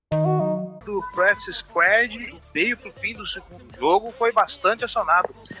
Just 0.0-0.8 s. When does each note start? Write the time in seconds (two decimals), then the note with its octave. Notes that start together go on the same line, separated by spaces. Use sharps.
0.11 D#3 D#4
0.25 F#4
0.40 F#3 D#4